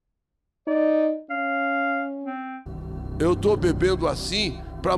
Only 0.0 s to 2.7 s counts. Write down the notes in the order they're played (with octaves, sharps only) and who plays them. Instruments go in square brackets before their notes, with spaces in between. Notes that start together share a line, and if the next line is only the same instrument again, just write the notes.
[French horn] D#4 [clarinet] D5
[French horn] C#4 [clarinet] F5
[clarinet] C4